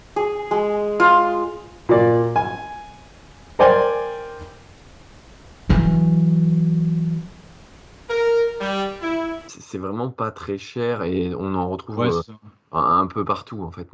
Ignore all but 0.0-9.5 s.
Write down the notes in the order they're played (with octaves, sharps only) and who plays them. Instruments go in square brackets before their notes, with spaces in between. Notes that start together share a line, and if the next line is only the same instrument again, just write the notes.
[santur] G#4
G#3
F4
[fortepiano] A#2 D5
G#5
A#4 C5 D5 G5 G#5
[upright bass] E3 F#3
[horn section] A#4
G3
E4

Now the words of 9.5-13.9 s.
c'est vraiment pas très cher et on en retrouve euh, un, peu partout en fait.